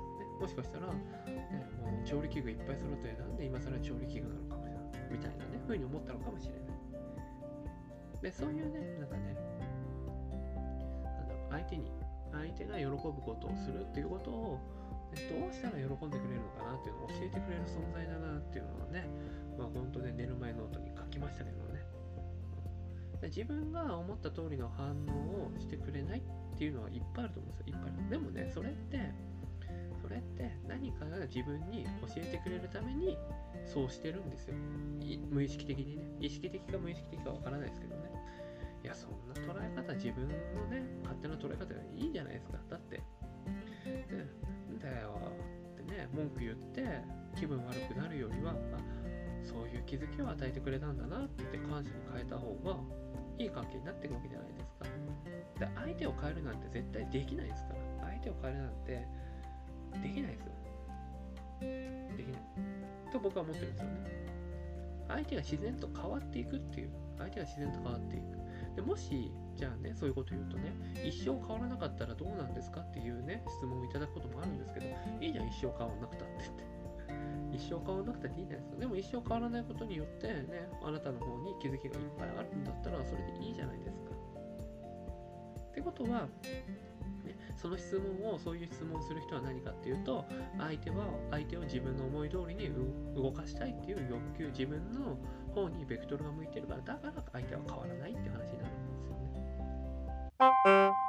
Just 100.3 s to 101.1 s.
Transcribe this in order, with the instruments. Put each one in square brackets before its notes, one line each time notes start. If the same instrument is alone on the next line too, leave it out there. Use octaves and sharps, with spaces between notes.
[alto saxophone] C4 [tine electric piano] G5 C6
[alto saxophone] G3